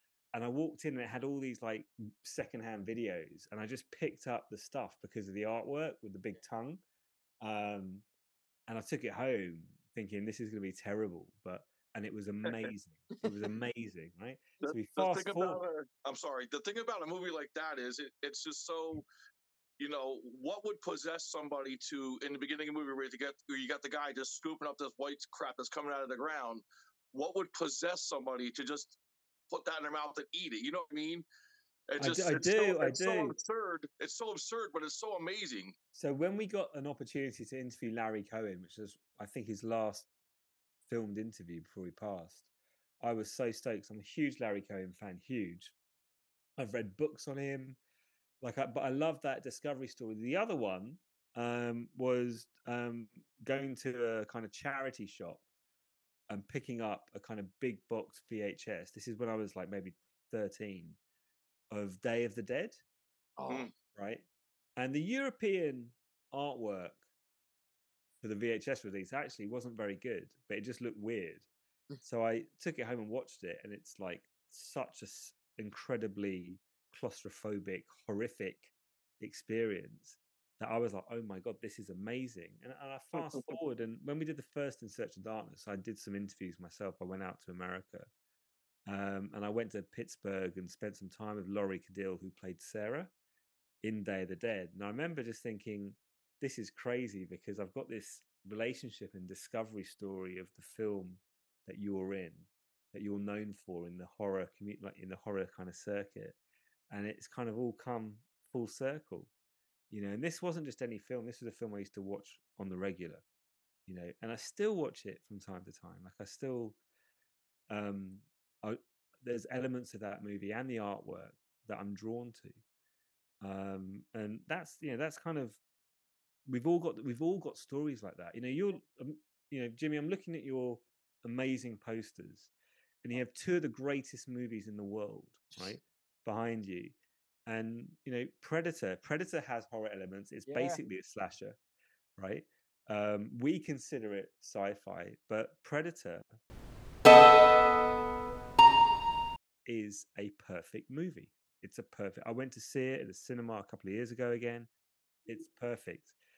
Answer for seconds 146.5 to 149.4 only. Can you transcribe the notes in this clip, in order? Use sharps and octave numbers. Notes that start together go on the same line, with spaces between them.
B3 A4 D#5
A#5